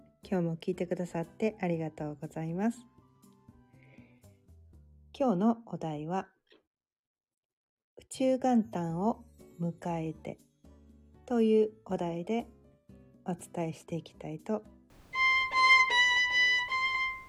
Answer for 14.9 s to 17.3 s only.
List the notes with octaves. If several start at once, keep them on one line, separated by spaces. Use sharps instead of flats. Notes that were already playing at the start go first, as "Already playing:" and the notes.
C6
C6
B5
B5
C6